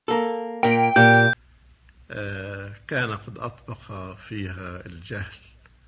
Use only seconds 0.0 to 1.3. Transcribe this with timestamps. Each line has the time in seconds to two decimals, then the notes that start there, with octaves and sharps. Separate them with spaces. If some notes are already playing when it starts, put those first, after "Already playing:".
0.08 A#3 A4
0.63 A#2 A#3 G5
0.96 A#2 G4 G6